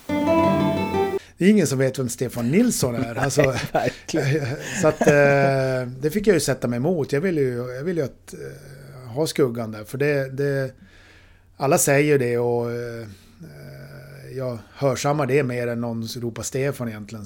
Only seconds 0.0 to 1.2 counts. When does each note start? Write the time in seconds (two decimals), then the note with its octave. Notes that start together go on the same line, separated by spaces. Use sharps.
0.09 D4
0.21 D4
0.27 E4
0.38 D4
0.43 D3 G3 E4
0.60 A4
0.77 A4
0.94 G4